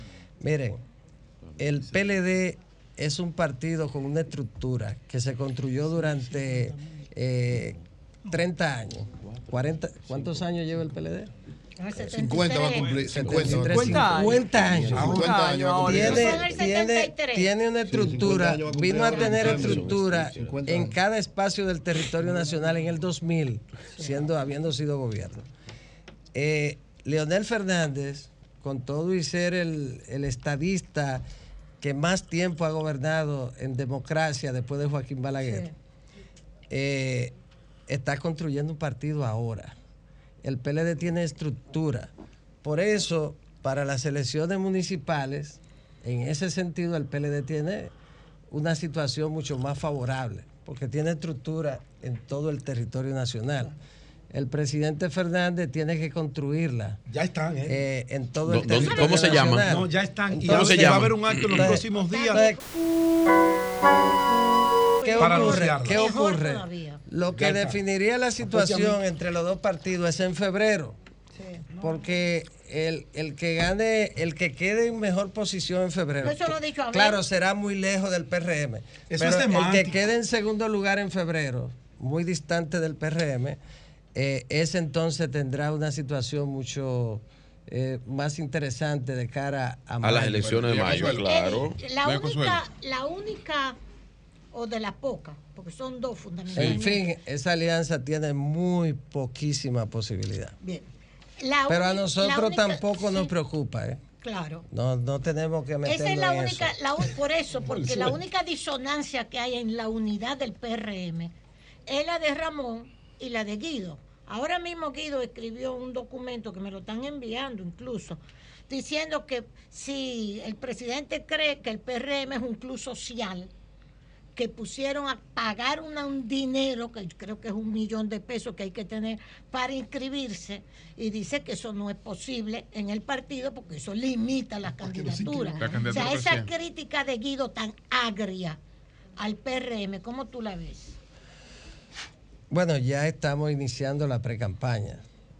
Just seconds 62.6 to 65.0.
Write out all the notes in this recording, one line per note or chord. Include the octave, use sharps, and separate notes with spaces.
E4
F#3 B4
G2 F#3 C#4 C#5 B5
A#3
A#4